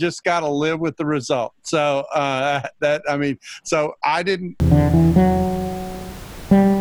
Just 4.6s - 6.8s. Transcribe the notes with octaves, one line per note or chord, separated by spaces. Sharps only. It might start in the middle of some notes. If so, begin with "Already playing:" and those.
Already playing: E2 C3
D3
E3
F#3
G3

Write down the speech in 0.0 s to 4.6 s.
just got to live with the result. So uh, that I mean, so I didn't